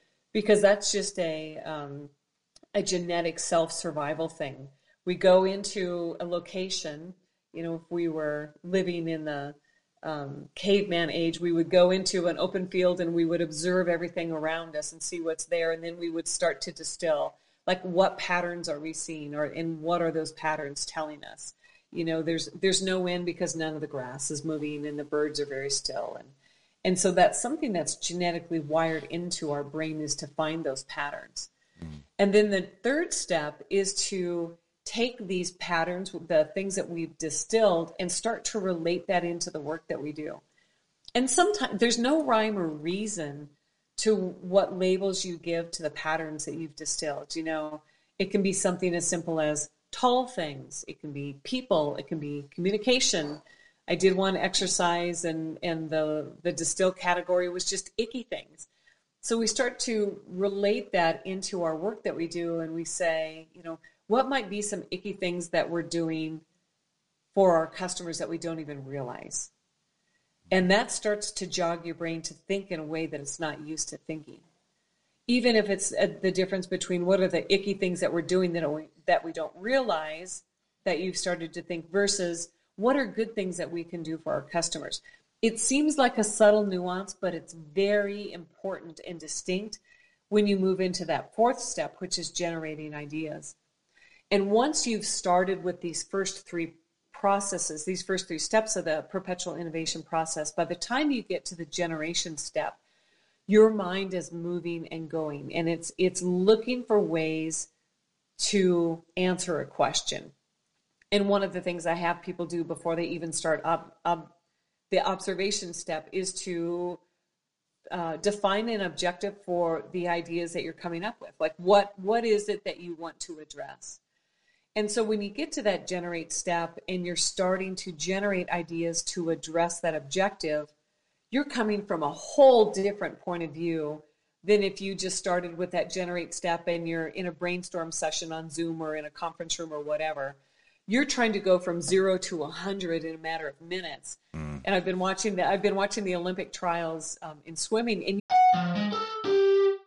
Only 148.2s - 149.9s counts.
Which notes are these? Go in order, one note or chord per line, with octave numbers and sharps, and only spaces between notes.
F#5
F3
G#3
A4
G4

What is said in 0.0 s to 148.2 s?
because that's just a, um, a genetic self survival thing. We go into a location, you know, if we were living in the um, caveman age, we would go into an open field and we would observe everything around us and see what's there, and then we would start to distill like what patterns are we seeing or and what are those patterns telling us you know there's there's no wind because none of the grass is moving and the birds are very still and and so that's something that's genetically wired into our brain is to find those patterns mm-hmm. and then the third step is to take these patterns the things that we've distilled and start to relate that into the work that we do and sometimes there's no rhyme or reason to what labels you give to the patterns that you've distilled. You know, it can be something as simple as tall things, it can be people, it can be communication. I did one exercise and, and the, the distilled category was just icky things. So we start to relate that into our work that we do and we say, you know, what might be some icky things that we're doing for our customers that we don't even realize? And that starts to jog your brain to think in a way that it's not used to thinking. Even if it's uh, the difference between what are the icky things that we're doing that we, that we don't realize that you've started to think versus what are good things that we can do for our customers. It seems like a subtle nuance, but it's very important and distinct when you move into that fourth step, which is generating ideas. And once you've started with these first three processes, these first three steps of the perpetual innovation process, by the time you get to the generation step, your mind is moving and going and it's it's looking for ways to answer a question. And one of the things I have people do before they even start up, up the observation step is to uh, define an objective for the ideas that you're coming up with. Like what what is it that you want to address? And so when you get to that generate step and you're starting to generate ideas to address that objective, you're coming from a whole different point of view than if you just started with that generate step and you're in a brainstorm session on Zoom or in a conference room or whatever. You're trying to go from zero to a hundred in a matter of minutes. Mm. And I've been watching the I've been watching the Olympic trials um, in swimming, and